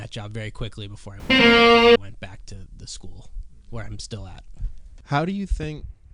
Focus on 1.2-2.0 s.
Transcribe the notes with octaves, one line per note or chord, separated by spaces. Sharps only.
C4
A#3